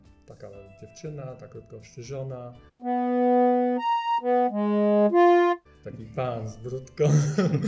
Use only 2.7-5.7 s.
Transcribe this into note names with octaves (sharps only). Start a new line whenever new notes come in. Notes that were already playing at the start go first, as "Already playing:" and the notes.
B3
A#5
B3
G#3
F4